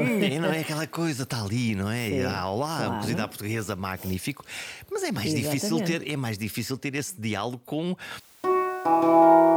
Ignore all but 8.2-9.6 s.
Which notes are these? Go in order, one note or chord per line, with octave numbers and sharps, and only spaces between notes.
F#4
E3
E3
A#4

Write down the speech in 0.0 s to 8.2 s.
Hum, não é aquela coisa, está ali, não é? Sim, ah, olá, claro. cozida à portuguesa, magnífico. Mas é mais difícil ter, é mais difícil ter esse diálogo com,